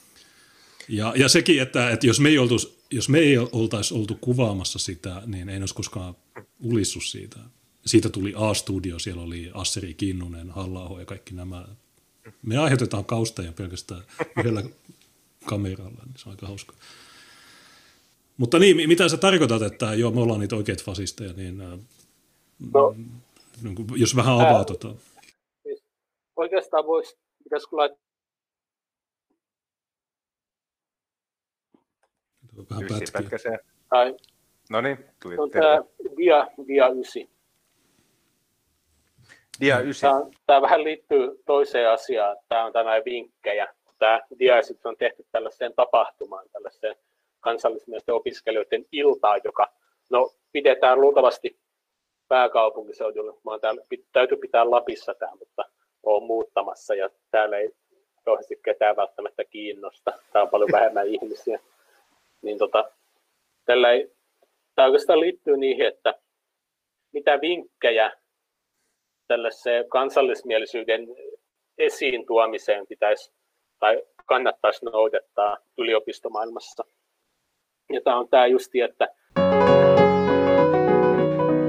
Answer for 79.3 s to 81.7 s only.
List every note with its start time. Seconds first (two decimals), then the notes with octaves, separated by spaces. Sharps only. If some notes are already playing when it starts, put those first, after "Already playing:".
79.36 F#2 C#5
79.52 G#4
79.60 B4
79.67 C#3 F#3 C#5
79.82 C#5
79.97 F#2 G#4
80.27 F#3 C#4 B4
80.47 C#5
80.58 D#3 B4
80.73 F#4
80.87 F#3 B3 G#4
81.03 B4
81.13 B4
81.18 D#3 C#5
81.39 B4
81.48 B3 D#4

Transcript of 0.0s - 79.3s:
Ja, ja sekin, että, että jos me ei, oltu, jos me ei oltaisi oltu kuvaamassa sitä, niin ei olisi koskaan ulissu siitä. Siitä tuli A-studio, siellä oli Asseri Kinnunen, halla ja kaikki nämä. Me aiheutetaan kausteja pelkästään yhdellä kameralla, niin se on aika hauska. Mutta niin, mitä sä tarkoitat, että joo, me ollaan niitä oikeita fasisteja, niin no, niin jos vähän avaa ää, tota. Siis oikeastaan voisi, pitäisi laittaa Vähän pätkiä. Ai. No niin, tuli on tämä Dia, Dia 9. Dia 9. Tämä, tämä vähän liittyy toiseen asiaan. Tämä on tämä vinkkejä. Tämä Dia on tehty tällaiseen tapahtumaan, tällaiseen kansallismielisten opiskelijoiden iltaan, joka no, pidetään luultavasti pääkaupunkiseudulla. Mä täällä, täytyy pitää Lapissa tämä, mutta olen muuttamassa ja täällä ei kauheasti ketään välttämättä kiinnosta. Täällä on paljon vähemmän ihmisiä niin tota, tällä ei, tämä oikeastaan liittyy niihin, että mitä vinkkejä tällaiseen kansallismielisyyden esiin tuomiseen pitäisi tai kannattaisi noudattaa yliopistomaailmassa. Ja tämä on tämä justi, että